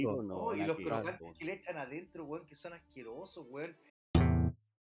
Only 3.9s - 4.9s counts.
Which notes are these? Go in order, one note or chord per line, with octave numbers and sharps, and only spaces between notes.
E2 A2 C3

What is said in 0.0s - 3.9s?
chicos. no, No, y los crocantes que le echan adentro, weón, que son asquerosos, weón.